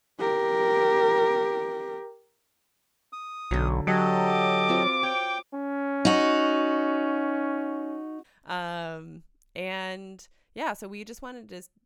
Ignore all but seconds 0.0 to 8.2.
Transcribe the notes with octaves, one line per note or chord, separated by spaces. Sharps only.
G4 A#4
D#6
B1 D3 F#3
F#3 G4 A4 D5 D#5
D6
C4 F4 F#4
C#5 G5
C#4
D#4 F#4